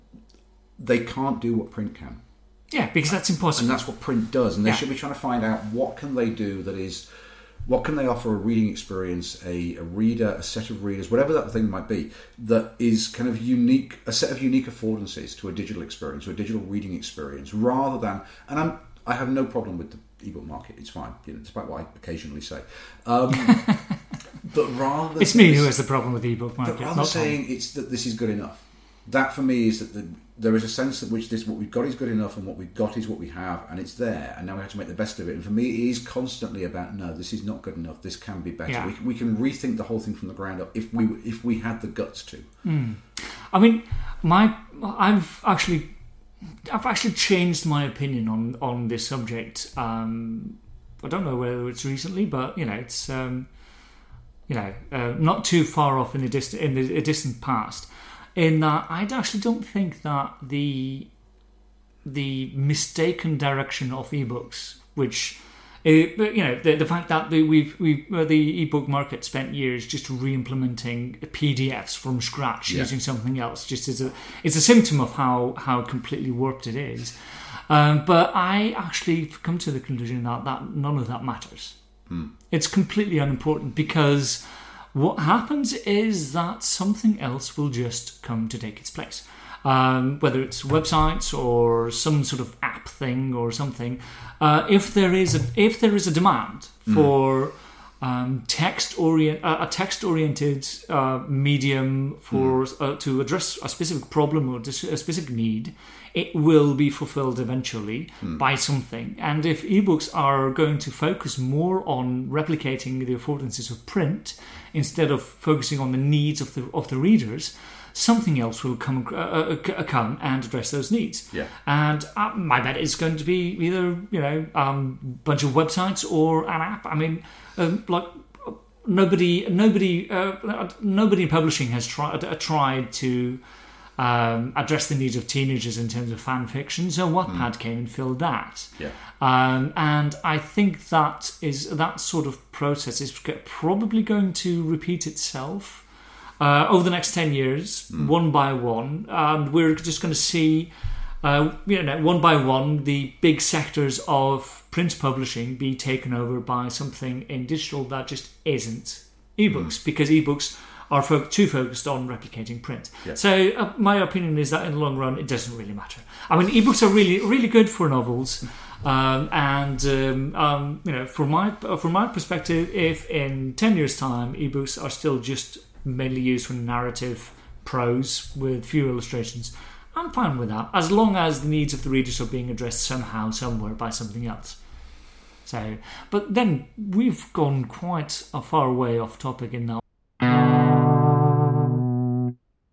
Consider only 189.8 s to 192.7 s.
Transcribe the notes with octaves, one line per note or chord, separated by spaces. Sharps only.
B2 D3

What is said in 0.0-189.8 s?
They can't do what print can. Yeah, because that's impossible. and that's what print does. And they Yeah. should be trying to find out what can they do that is what can they offer a reading experience a, a reader a set of readers whatever that thing might be that is kind of unique a set of unique affordances to a digital experience to a digital reading experience rather than and i'm i have no problem with the ebook market it's fine you know, despite what i occasionally say um, but rather It's me who has the problem with the ebook market. but rather not saying it's that this is good enough. That for me is that the, there is a sense that which this what we've got is good enough, and what we've got is what we have, and it's there, and now we have to make the best of it. And for me, it is constantly about no, this is not good enough. This can be better. Yeah. We, we can rethink the whole thing from the ground up if we if we had the guts to. I mean, my I've actually I've actually changed my opinion on on this subject. Um, I don't know whether it's recently, but you know, it's um, you know uh, not too far off in the distant in the distant past. In that, I actually don't think that the the mistaken direction of ebooks, which uh, you know the, the fact that the, we've we uh, the ebook market spent years just re-implementing PDFs from scratch Yeah. using something else, just as a it's a symptom of how how completely warped it is. Um, but I actually come to the conclusion that, that none of that matters. It's completely unimportant because what happens is that something else will just come to take its place. um, whether it's websites or some sort of app thing or something, uh, if there is a if there is a demand for um, text orient uh, a text oriented uh, medium for uh, to address a specific problem or dis- a specific need, it will be fulfilled eventually by something. And if ebooks are going to focus more on replicating the affordances of print instead of focusing on the needs of the of the readers, something else will come uh, uh, come and address those needs. Yeah. And uh, my bet is going to be either you know um, bunch of websites or an app. I mean, um, like nobody nobody uh, nobody in publishing has tried uh, tried to um, address the needs of teenagers in terms of fan fiction. So Wattpad came and filled that. Yeah. Um, and I think that is that sort of process is probably going to repeat itself uh, over the next ten years, one by one, and we're just going to see, uh, you know, one by one, the big sectors of print publishing be taken over by something in digital that just isn't ebooks, because ebooks are fo- too focused on replicating print. Yeah. So uh, my opinion is that in the long run, it doesn't really matter. I mean, ebooks are really, really good for novels. Um, and um, um, you know, from my from my perspective, if in ten years' time ebooks are still just mainly used for narrative prose with few illustrations, I'm fine with that, as long as the needs of the readers are being addressed somehow, somewhere by something else. So, but then we've gone quite a far way off topic in that.